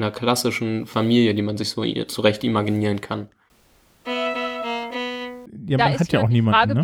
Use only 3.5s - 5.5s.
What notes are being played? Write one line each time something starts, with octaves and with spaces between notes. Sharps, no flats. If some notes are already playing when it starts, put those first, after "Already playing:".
B3 E5
B3
A#3
B3